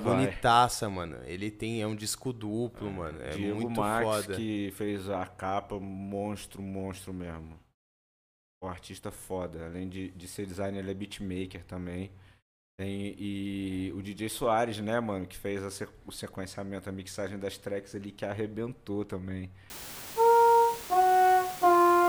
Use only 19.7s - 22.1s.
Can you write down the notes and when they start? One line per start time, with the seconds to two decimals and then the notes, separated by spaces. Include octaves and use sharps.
20.18 A#4
20.91 F#4
21.63 F4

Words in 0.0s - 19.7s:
bonitaça, mano. Ele tem é um disco duplo, mano. É Diego muito Marques, foda. que fez a capa, monstro, monstro mesmo. Um artista foda. Além de, de ser designer, ele é beatmaker também. Tem, e o DJ Soares, né, mano, que fez o sequenciamento, a mixagem das tracks ali, que arrebentou também.